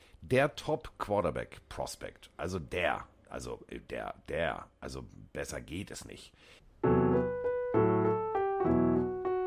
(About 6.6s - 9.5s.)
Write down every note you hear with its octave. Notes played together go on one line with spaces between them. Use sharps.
E2 C3 F#3 A4
B4
B4
A2 F#3 A4
A4
G4
F#4
E2 B2 F#3 E4
F#4
F#4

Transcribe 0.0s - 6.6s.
der Top Quarterback Prospect, also der, also äh, der, der, also besser geht es nicht,